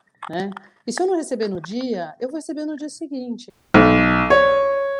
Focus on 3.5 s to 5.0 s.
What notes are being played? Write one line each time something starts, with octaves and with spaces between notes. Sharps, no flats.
B1
C#5